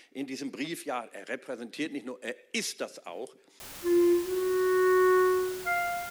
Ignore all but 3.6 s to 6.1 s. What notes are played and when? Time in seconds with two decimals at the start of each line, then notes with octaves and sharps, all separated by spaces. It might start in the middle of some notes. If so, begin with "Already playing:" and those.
3.84 F4
4.25 F#4
5.66 F5